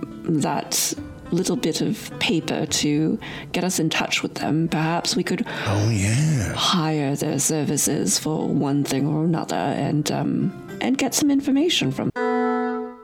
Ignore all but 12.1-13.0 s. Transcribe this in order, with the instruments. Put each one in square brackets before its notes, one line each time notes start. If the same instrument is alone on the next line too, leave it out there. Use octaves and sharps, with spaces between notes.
[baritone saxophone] B3 [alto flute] A4